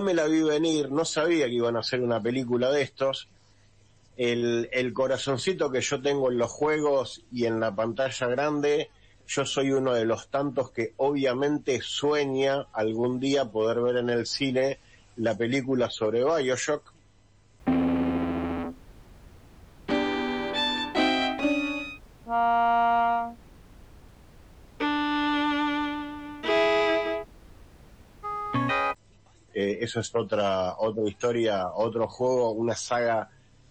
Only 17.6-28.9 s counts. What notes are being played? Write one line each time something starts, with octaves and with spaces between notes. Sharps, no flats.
E2 C4
E2 D4 G4
A5 A6
C4 D#4 F#4 E5 G5
C#4 D4 D#6
A#3
D4
E4 G#4
G#4
B2 C#4 C#5
C#4 G#4 B4 D#5 G5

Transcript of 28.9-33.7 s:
Eso es otra, otra historia, otro juego, una saga